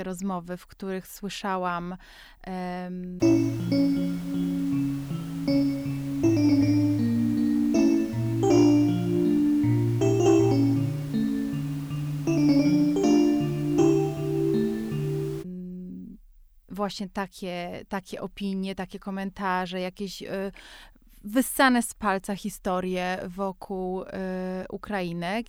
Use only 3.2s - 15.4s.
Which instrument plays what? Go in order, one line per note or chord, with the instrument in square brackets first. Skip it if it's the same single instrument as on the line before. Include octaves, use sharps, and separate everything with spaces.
[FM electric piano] A#2 C#4 E4
F3
C#4
F3
F3
C#3
E3
C#3 C#4
C#3
A2 E4
D4
C#4
A2 D4
A#3
A#3
A3 C#4 E4
A#2
G4
A#2 D4 F4
F3
A3
A#2
A#2 E4 G4
F4
E4 G4
A#2
C#4
D3
A3
D3
D3
D3 E4
D4
C#4
D4
F3
G4
A3 D4 F4
D3
D3 E4 G4
D3
A3
D3